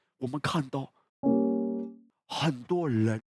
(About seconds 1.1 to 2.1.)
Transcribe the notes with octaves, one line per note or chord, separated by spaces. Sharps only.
G3 A#3 C#4